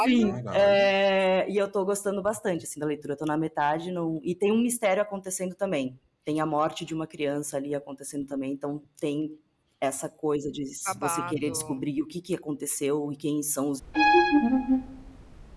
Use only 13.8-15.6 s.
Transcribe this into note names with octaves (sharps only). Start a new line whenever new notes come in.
D#4 G#5
F4
D4
A#3
C4
C4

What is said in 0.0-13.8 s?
Enfim, é, e eu tô gostando bastante assim, da leitura, eu tô na metade, não- e tem um mistério acontecendo também. Tem a morte de uma criança ali acontecendo também, então tem essa coisa de se você querer descobrir o que, que aconteceu e quem são os